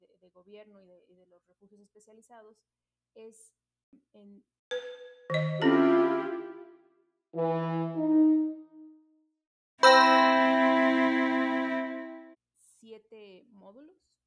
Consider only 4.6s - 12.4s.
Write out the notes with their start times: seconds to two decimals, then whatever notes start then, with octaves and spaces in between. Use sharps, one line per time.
4.71 B4
5.30 D#3 D#5
5.62 C4 C#4 E4 F4 G4 A4
7.35 E3
7.96 D#4
9.83 C4 E4 C5 G5 B5 E6 A#6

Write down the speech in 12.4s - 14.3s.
siete módulos.